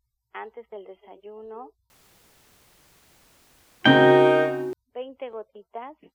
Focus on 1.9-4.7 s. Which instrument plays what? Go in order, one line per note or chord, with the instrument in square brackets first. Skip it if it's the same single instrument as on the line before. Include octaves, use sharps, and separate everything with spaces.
[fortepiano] C#3 C4 [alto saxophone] D#4 [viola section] F#4 [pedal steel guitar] A#4 G5